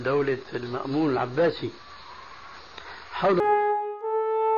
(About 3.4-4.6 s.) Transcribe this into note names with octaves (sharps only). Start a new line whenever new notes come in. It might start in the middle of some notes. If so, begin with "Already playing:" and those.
Already playing: G#4
A4